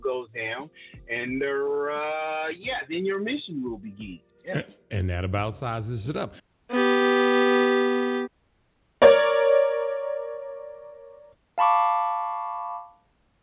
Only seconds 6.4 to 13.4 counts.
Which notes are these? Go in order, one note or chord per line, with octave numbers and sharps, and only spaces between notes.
B3 G4
A#4 C#5 D5
F5 A5 B5 C#6 D6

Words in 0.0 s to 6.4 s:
goes down and uh, yeah then your mission will begin yeah. And that about sizes it up.